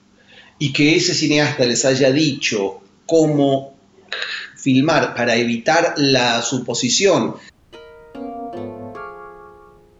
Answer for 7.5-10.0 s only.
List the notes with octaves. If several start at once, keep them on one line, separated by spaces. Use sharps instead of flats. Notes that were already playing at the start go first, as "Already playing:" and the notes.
A#4 D#5 B5
A#3 B3 C#4 A#4
G#2 F3 A3 B3 C#5
G#4 C#6 D6 F6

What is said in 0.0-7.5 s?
y que ese cineasta les haya dicho cómo filmar para evitar la suposición